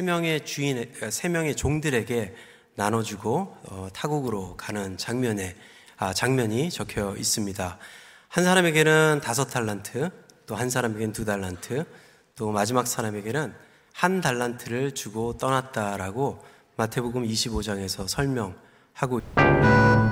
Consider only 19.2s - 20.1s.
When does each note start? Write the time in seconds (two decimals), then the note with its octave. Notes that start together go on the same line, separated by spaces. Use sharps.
19.37 G1 C#2 G4
19.63 A2 B4